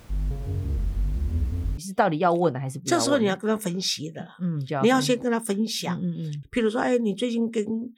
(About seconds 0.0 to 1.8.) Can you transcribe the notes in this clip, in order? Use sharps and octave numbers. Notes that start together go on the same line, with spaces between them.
G1
C#3
F#2
C#2
F#1
G1
C#2
E2
B1
F2
G1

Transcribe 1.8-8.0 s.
是到底要问的还是？这时候你要跟他分析的，嗯，就你要先跟他分享。嗯嗯嗯，譬如说，哎，你最近跟